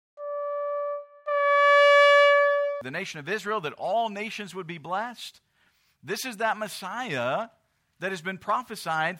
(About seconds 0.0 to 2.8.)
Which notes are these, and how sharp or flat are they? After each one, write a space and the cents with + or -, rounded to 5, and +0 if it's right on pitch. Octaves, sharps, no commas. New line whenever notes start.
D5 -25
D5 -40